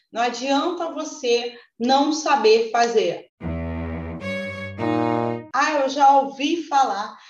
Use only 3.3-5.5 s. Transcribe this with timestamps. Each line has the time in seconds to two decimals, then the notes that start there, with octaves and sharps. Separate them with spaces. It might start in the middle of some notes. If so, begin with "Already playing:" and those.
3.41 E2
4.21 G2 C#5
4.79 A#2 D#4